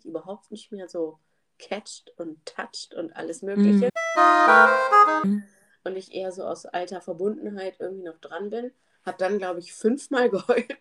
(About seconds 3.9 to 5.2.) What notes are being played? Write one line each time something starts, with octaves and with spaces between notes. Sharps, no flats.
E5
D#4 F4 D#5
A3 A#4 B4 G5
C5
G#4
D#4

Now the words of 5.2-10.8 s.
Mhm. Und ich eher so aus alter Verbundenheit irgendwie noch dran bin. Habe dann, glaube ich, fünfmal geheult